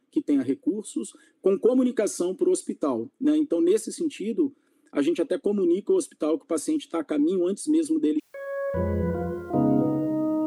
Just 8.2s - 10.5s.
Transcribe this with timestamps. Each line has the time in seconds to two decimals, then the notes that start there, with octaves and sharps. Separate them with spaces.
8.34 C#5
8.74 F2 F3 G#3 B4
9.14 F4
9.53 C#3 G#3 B3 D#4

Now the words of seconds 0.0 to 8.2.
que tenha recursos, com comunicação para o hospital. Né? Então, nesse sentido, a gente até comunica ao hospital que o paciente está a caminho antes mesmo dele